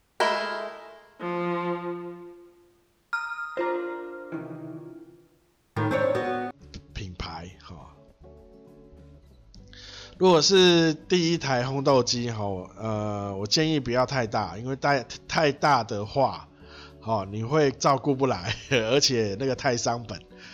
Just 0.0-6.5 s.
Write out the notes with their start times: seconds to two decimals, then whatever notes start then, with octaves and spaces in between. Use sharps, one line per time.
0.20 G#3 A3 E4 A#4
1.20 F3
3.13 A#5 D#6 F6
3.57 D4 F4 A#4 C5 A#5
4.32 C3 D#3 E3
5.76 A2 D#3 F4
5.91 C4 D4 C#5
6.15 B3 F#4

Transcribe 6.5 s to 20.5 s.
品牌哈，哦，如果是第一台烘豆机哈，呃，我建议不要太大，因为太太大的话，哦，你会照顾不来，而且那个太伤本，